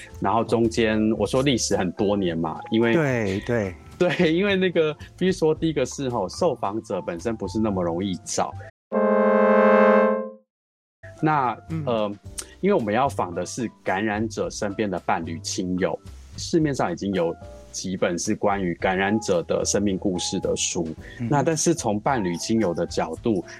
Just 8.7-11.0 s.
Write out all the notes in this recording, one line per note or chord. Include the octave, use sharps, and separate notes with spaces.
G#3 A3 C5